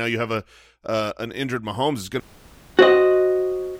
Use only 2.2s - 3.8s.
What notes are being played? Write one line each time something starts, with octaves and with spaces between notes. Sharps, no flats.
F#4 C5 D#5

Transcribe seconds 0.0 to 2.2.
now you have a uh, an injured Mahomes. is going